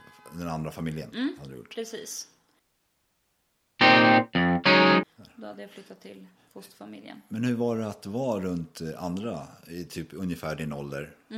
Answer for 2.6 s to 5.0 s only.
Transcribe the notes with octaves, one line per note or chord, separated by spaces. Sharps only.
A#2 C4 D#4 G4
F2
F#3 G#3 C#4 D#4